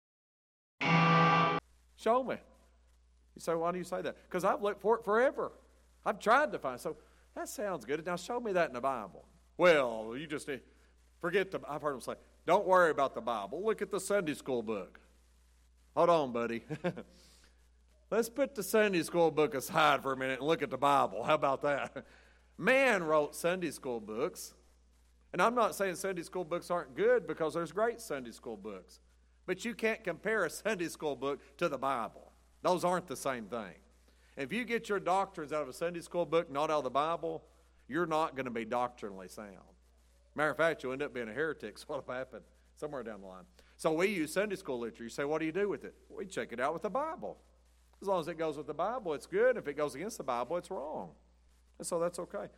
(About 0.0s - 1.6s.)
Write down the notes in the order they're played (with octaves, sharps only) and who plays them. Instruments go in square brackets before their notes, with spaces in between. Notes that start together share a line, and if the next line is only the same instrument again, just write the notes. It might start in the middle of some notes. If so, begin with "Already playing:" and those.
[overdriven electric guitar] C#3 G4 [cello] E3